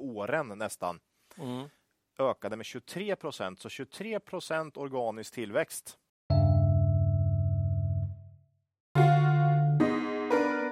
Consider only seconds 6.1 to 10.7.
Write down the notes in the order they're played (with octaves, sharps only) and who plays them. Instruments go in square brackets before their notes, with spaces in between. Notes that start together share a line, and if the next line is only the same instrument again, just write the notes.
[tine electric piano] E2 G2 C#3 E5
[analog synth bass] D3 [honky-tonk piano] F4 F#4 F5
[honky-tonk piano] G#2 D#5 [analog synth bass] B3
[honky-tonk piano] D4 A#4 B4